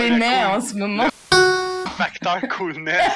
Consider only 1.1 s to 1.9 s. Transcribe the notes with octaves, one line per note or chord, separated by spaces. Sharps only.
F#4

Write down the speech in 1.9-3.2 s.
facteur coolness.